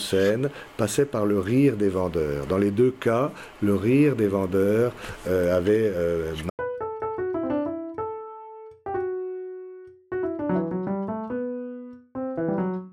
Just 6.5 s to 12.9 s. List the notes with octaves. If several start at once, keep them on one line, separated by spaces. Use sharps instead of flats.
B4
A4
A4
F#4
E4
C4
D4
E4
A4
G4
F#4
F#4
E4
D4
F#3
E3
F#3
G3
A3
B3
C4
E3
G3
F#3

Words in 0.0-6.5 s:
scènes passait par le rire des vendeurs. Dans les deux cas, le rire des vendeurs euh, avait euh,